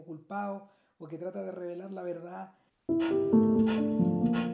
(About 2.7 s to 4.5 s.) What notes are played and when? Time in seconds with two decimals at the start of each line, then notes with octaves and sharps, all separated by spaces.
2.89 E4
3.10 G4
3.33 A3
3.55 A3
3.78 D4
3.99 F3
4.21 A#3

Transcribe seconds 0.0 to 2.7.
culpado o que trata de revelar la verdad